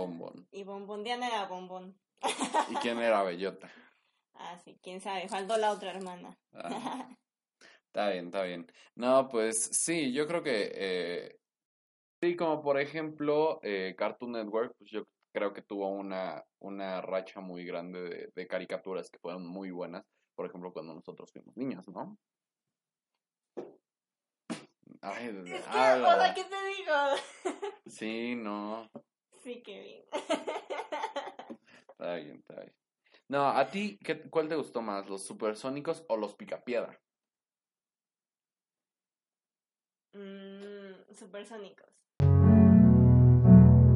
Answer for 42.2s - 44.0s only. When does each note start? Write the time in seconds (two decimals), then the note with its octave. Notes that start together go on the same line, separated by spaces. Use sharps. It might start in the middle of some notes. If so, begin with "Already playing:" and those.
Already playing: F#2 C#3
42.39 F#3 A3
42.73 E2 B2
43.43 E2 B2 F#3 A3